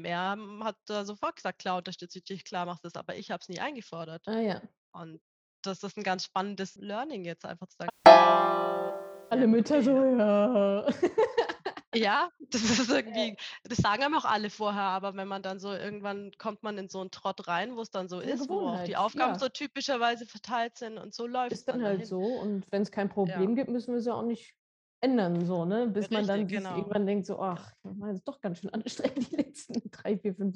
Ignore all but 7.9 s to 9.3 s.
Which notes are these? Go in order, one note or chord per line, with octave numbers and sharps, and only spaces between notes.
F3 G3 E5 G#5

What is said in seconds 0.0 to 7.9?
Er hat da sofort gesagt, klar, unterstütze ich dich, klar, machst du das, aber ich habe es nie eingefordert. Ah ja. Und das ist ein ganz spannendes Learning jetzt einfach zu sagen.